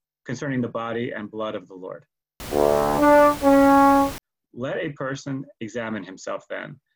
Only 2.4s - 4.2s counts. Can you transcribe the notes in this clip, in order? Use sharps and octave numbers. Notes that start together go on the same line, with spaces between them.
D2
D4
C#4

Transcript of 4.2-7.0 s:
Let a person examine himself then,